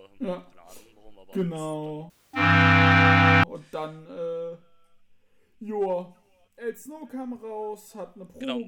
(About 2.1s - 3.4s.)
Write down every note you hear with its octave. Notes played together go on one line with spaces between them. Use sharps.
G2 E3 C4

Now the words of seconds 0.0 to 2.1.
Ja. Keine Ahnung warum, aber. Genau.